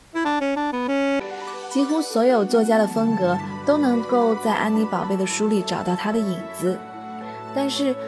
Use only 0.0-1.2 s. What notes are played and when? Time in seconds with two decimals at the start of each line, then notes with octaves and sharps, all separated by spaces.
0.15 E4
0.25 D4
0.41 C#4
0.57 D4
0.73 B3
0.88 C#4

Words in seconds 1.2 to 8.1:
几乎所有作家的风格都能够在安妮宝贝的书里找到他的影子，但是